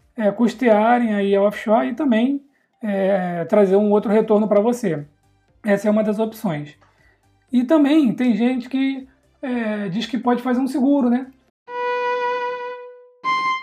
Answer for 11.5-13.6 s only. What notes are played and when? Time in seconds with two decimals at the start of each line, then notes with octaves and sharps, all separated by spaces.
11.72 B4
13.25 C6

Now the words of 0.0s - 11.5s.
é, custearem aí a offshore e também é, trazer um outro retorno para você. Essa é uma das opções. E também tem gente que é, diz que pode fazer um seguro, né?